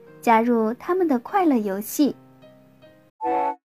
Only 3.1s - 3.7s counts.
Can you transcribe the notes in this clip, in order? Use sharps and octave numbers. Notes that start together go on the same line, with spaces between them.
C#4 E4 B4 F#5 A5